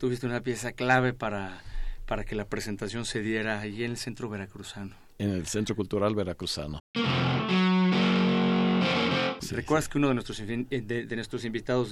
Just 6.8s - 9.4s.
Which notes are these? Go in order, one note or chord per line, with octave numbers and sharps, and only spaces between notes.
A#3
F2 C3 D#3 A3
F#3
F#2 D#3 F#3 A#3
F2 D#3 A3 C4
A#3 C#4
A3 C4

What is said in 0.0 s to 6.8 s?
tuviste una pieza clave para para que la presentación se diera ahí en el centro veracruzano. En el Centro Cultural Veracruzano.